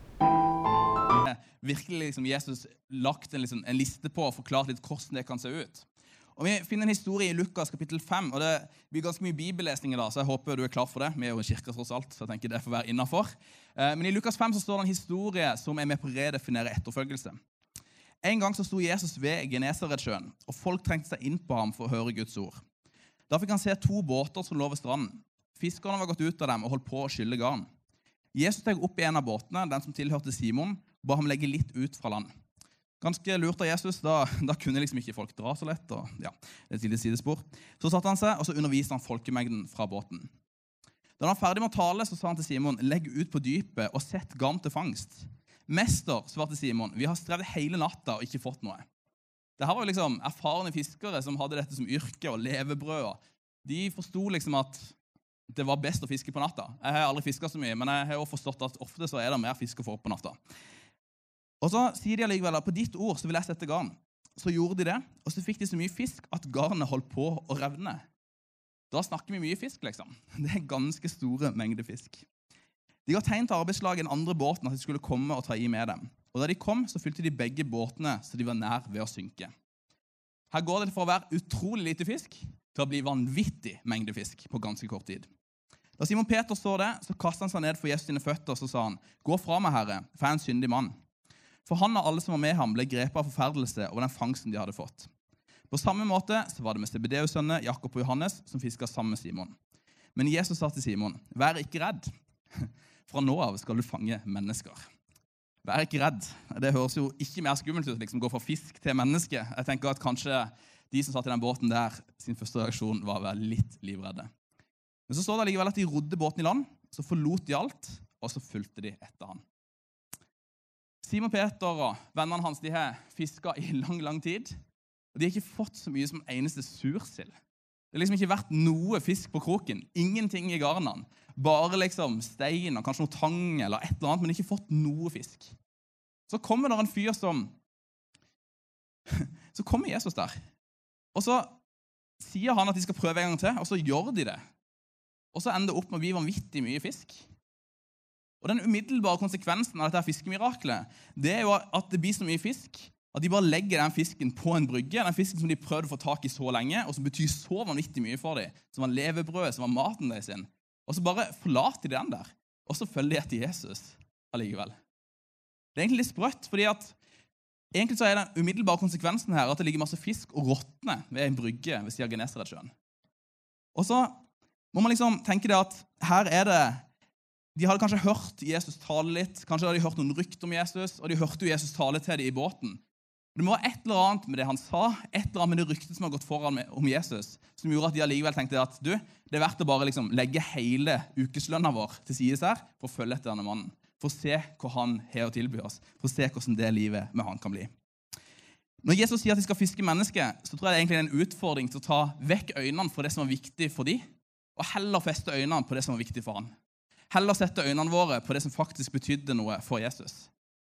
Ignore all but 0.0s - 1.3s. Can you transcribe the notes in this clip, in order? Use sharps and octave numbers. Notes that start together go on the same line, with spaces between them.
E3 G5 B5
A2 A5 C6
E6
B2 B5 D6